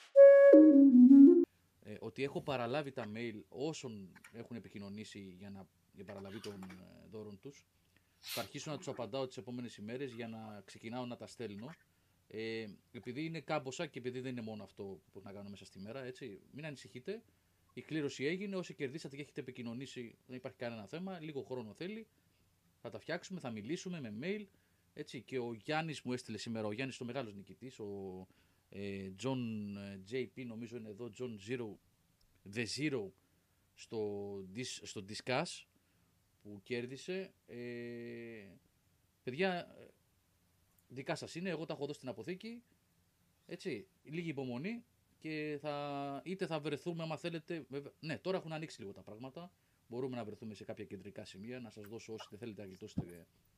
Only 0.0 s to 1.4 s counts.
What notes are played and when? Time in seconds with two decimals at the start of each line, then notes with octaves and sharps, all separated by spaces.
0.16 C#5
0.53 D#4
0.72 C#4
0.91 B3
1.08 C#4
1.27 F4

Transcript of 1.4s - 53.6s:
ε, ότι έχω παραλάβει τα mail όσων έχουν επικοινωνήσει για να για παραλαβή των ε, δώρων τους. Θα αρχίσω να τους απαντάω τις επόμενες ημέρες για να ξεκινάω να τα στέλνω. Ε, επειδή είναι κάμποσα και επειδή δεν είναι μόνο αυτό που μπορώ να κάνω μέσα στη μέρα, έτσι, μην ανησυχείτε. Η κλήρωση έγινε, όσοι κερδίσατε και έχετε επικοινωνήσει δεν υπάρχει κανένα θέμα, λίγο χρόνο θέλει. Θα τα φτιάξουμε, θα μιλήσουμε με mail. Έτσι, και ο Γιάννης μου έστειλε σήμερα, ο Γιάννης το μεγάλος νικητής, ο ε, John ε, JP νομίζω είναι εδώ, John Zero, The Zero στο, Dis- στο Discuss που κέρδισε. Ε, παιδιά, ε, δικά σας είναι, εγώ τα έχω δώσει στην αποθήκη. Έτσι, λίγη υπομονή και θα, είτε θα βρεθούμε άμα θέλετε. βέβαια- ναι, τώρα έχουν ανοίξει λίγο τα πράγματα. Μπορούμε να βρεθούμε σε κάποια κεντρικά σημεία, να σας δώσω όσοι δεν θέλετε να γλιτώσετε,